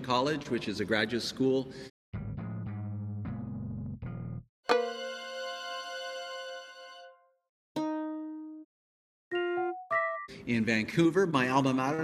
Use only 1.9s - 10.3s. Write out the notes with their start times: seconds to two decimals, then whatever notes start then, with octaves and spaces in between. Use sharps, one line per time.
2.13 D1 G#1 G3
2.37 A2 F3 F#3 G#3
2.66 G#2 G3
3.25 F#1 A#2 G#3 B3
4.02 D#1 F3
4.69 A#3 B4 C5 F5 F#6
7.76 D#4
9.32 F4 A#6 F7
9.57 F#5
9.91 E5 D6 A#6 B6